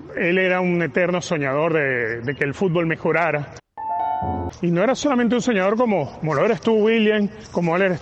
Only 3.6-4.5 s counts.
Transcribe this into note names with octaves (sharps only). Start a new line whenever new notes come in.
A5
F5
F#5
F2 C#3 A3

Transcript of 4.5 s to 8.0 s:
Y no era solamente un soñador como, como lo eres tú, William, como lo eres